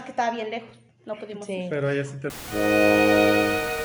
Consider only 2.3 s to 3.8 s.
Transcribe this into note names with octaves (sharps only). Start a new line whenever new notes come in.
G#2 A#4 D#5 F#5